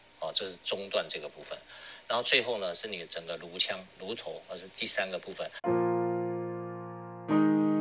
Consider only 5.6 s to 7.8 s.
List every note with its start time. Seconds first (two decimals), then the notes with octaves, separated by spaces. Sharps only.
5.64 A#2 F3 A#3 F4
7.28 D#3 G#3 D#4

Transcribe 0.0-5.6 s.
啊，这是中段这个部分，然后最后呢是你整个颅腔、颅头，而是第三个部分。